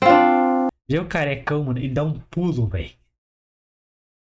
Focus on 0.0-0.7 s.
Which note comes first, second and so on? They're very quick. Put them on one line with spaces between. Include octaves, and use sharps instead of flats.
C4 F4 D4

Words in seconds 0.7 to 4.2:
Já o carecão, mano, ele dá um pulo, velho.